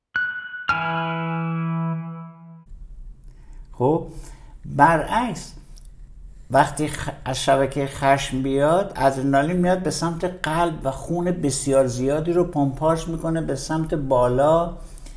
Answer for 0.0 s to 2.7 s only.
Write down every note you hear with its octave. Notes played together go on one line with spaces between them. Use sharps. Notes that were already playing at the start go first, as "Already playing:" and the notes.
F#6
E3 E4 G#5 F6